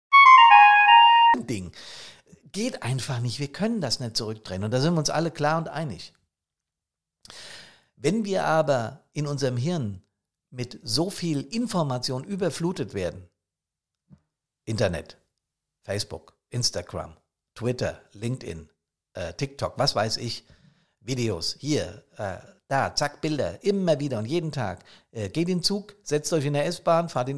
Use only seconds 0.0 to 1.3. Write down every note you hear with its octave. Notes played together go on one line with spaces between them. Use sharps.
C#6
C6
A#5
G#5
A#5